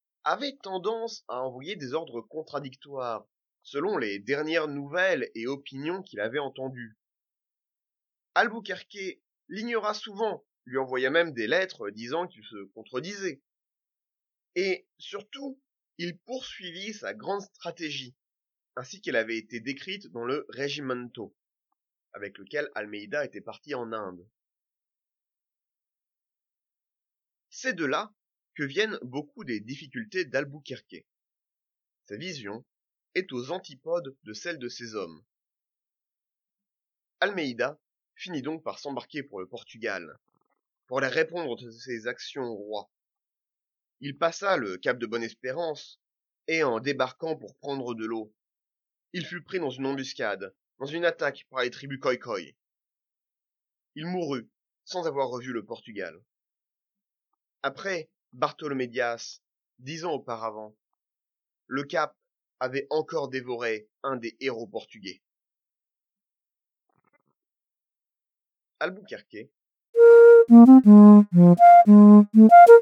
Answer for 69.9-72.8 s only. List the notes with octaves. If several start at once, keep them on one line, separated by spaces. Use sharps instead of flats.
A#4
A#3
C4
G#3
F3
F5
G#3
A3
F5
A#4